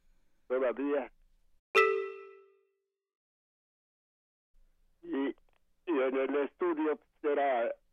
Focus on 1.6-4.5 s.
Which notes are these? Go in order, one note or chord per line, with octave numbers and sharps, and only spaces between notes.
G4 A4 E6 B6 E7